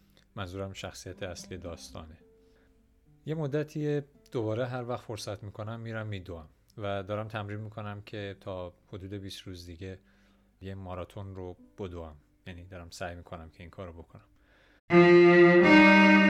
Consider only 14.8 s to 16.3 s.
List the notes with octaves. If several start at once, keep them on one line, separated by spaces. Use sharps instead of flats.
F3
G3 D#4